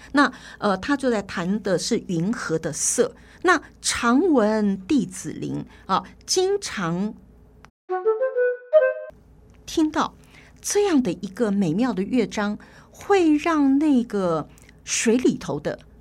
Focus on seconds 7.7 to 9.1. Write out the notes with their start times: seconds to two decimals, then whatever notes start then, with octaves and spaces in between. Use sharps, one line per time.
7.89 F#4
8.04 A4
8.19 C5
8.34 B4
8.72 D#5
8.80 C5